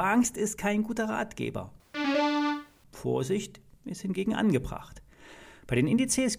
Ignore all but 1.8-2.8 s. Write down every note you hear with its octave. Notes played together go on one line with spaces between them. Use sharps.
D4
C#4
D4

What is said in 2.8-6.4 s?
Vorsicht ist hingegen angebracht. Bei den Indizes